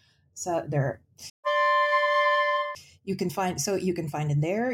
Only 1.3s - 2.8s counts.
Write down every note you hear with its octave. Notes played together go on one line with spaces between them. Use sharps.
D5 C6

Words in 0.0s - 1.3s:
so there